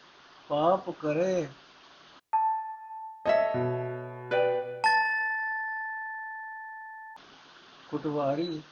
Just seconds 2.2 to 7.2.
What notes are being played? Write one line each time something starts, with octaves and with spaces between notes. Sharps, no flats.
A5
A4 C#5 D#5 E5
B2
B4 D5 G5
A5 A6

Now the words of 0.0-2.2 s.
ਪਾਪ ਕਰੇ।